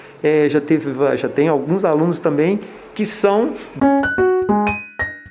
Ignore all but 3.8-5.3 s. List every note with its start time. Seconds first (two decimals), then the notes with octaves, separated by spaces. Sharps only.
3.81 C#4
4.03 F#6
4.18 F#4
4.49 G#3
4.67 D#7
4.99 A#6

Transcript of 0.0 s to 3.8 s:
É, já, teve, já tem alguns alunos também que são